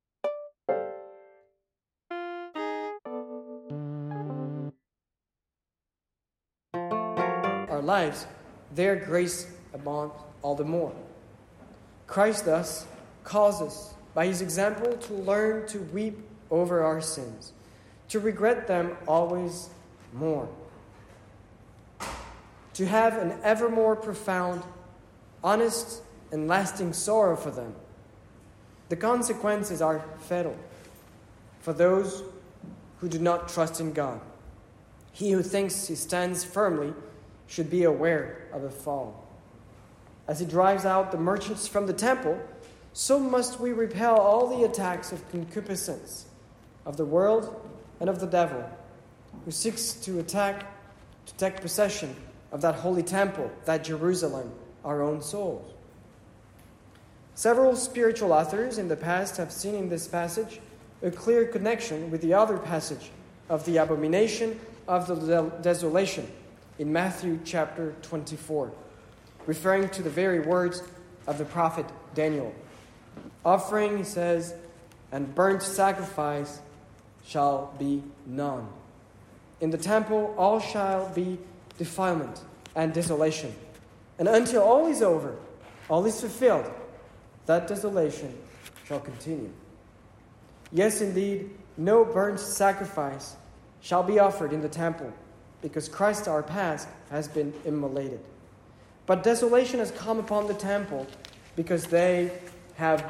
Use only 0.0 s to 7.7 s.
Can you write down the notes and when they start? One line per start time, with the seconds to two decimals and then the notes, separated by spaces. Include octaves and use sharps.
0.24 D5
0.69 G4 A4 C5 D5 F5
2.11 F4
2.55 D#4 G#4
3.05 B3 A4 D5
3.70 D3
4.11 G#4 G#5
4.26 C4 G4
6.74 F3
6.91 A3
7.17 F3 F#3 A#4 C#5
7.43 G2 D5 F5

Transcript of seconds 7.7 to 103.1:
our lives, their grace abounds all the more. Christ thus calls us, by his example, to learn to weep over our sins, to regret them always more, to have an ever more profound, honest, and lasting sorrow for them. The consequences are fatal for those who do not trust in God. He who thinks he stands firmly should be aware of a fall. As he drives out the merchants from the temple, so must we repel all the attacks of concupiscence, of the world, and of the devil, who seeks to attack, to take possession of that holy temple, that Jerusalem, our own souls. Several spiritual authors in the past have seen in this passage a clear connection with the other passage of the abomination of the desolation in Matthew chapter 24, referring to the very words of the prophet Daniel. Offering, he says, and burnt sacrifice shall be none. In the temple all shall be defilement and desolation. And until all is over, all is fulfilled, that desolation shall continue. Yes, indeed, no burnt sacrifice shall be offered in the temple, because Christ our Pasch has been immolated. But desolation has come upon the temple because they have